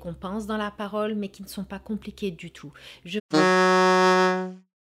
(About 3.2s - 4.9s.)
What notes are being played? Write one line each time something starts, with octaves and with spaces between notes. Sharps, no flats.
D#3 F#3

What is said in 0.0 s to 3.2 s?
qu'on pense dans la parole mais qui ne sont pas compliquées du tout. Je